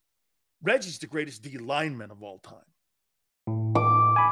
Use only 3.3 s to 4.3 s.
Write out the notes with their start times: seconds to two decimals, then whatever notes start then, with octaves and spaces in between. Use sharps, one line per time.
3.47 A2
3.75 D6
4.16 G#5 B5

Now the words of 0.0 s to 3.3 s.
Reggie's the greatest D lineman of all time.